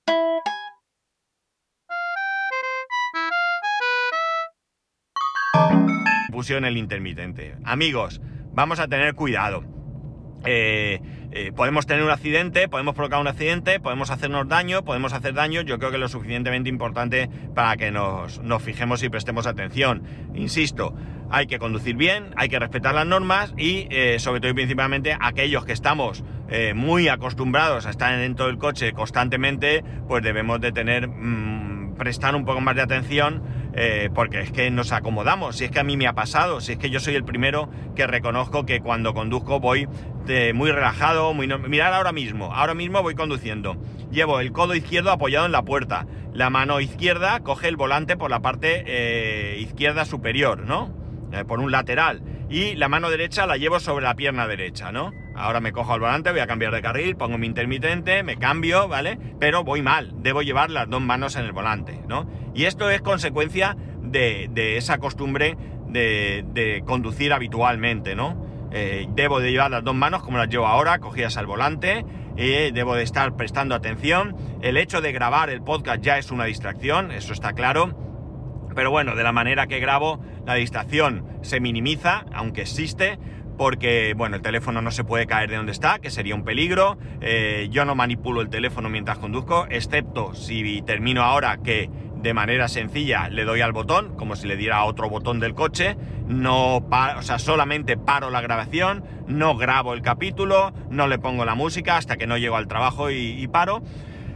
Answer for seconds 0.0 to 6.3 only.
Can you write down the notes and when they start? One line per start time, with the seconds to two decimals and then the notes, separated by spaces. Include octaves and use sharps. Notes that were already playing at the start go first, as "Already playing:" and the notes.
0.08 E4
0.46 G#5
1.90 F5
2.16 G5
2.51 C5
2.63 C5
2.91 B5
3.14 E4
3.31 F5
3.63 G#5
3.81 B4
4.12 E5
5.16 C#6 D#6
5.35 C#6 G6 G#6
5.53 D3 E3 D#5 A5 A#5 D6
5.70 F3 G#3 A#3 C#4
5.88 E6 C#7
6.06 A5 G#6 A6 D#7 E7